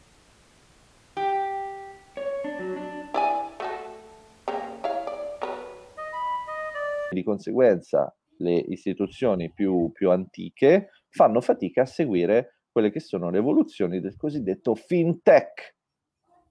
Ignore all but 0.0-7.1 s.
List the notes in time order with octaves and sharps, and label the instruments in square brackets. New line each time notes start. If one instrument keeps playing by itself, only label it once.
[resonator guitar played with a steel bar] G4
[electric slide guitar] C#5
D4
F#3
D4
[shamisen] E4 D5 G#5
A3 F#4 A4
C#3 G3 A#3
E4 C#5 F5
D5
F#3 A#4 B4
[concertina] D#5
B5
D#5
D5